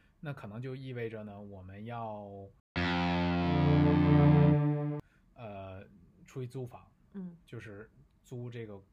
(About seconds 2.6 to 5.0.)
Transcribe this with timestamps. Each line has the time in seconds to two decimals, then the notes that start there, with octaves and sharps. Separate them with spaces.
2.77 F2
3.42 D3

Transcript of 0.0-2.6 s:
那可能就意味着呢，我们要